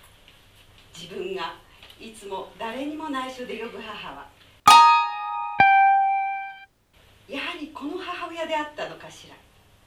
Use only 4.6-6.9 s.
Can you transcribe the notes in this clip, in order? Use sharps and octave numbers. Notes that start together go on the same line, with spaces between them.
G#5 A#5 D#6
G5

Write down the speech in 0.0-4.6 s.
自分がいつも誰にも内緒で呼ぶ母は